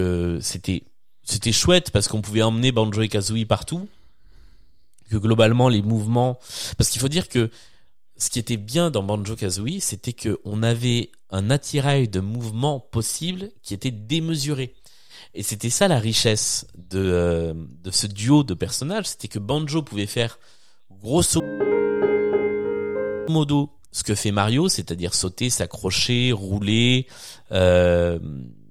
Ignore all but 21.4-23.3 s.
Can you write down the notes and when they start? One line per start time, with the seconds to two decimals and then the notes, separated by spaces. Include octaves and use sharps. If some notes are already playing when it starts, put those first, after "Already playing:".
Already playing: D3 G#3 D#4 C5
21.60 G#4
21.71 A#4
22.02 G#4
22.33 G#4
22.65 A#4
22.95 C5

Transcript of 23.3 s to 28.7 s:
modo ce que fait Mario, c'est-à-dire sauter, s'accrocher, rouler, euh,